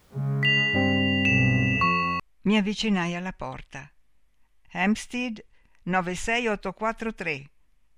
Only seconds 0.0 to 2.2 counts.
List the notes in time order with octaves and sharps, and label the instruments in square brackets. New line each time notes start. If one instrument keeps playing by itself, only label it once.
[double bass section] C#3 G#3
[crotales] B6 F7
[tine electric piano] G2 G3 C4
[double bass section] B1 [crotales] E7
[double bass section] F2 [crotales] C#6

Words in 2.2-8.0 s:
Mi avvicinai alla porta. Hampstead 96843.